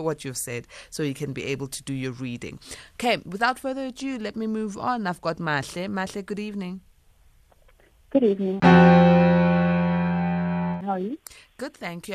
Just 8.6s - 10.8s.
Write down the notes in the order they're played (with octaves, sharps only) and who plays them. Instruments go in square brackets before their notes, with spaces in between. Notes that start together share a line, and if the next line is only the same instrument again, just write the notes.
[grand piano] F2 F3 C4 F#4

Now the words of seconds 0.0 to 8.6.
what you've said so he can be able to do your reading. Okay, without further ado, let me move on. I've got Mahle. Mahle, good evening. Good evening.